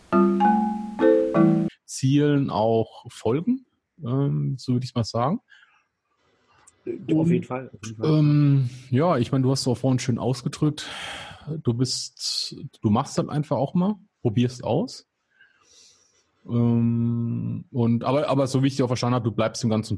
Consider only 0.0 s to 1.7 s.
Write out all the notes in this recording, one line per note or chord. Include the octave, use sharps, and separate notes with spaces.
G3 C4 F4
A3 G#5
C4 E4 A4 C5
E3 G3 A3 E4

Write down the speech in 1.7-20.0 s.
Zielen auch folgen, ähm, so würde ich mal sagen. Auf jeden Fall. Auf jeden Fall. Ähm, ja, ich meine, du hast es auch vorhin schön ausgedrückt. Du bist, du machst halt einfach auch mal, probierst aus. Ähm, und aber, aber so wie ich dich auch verstanden habe, du bleibst dem Ganzen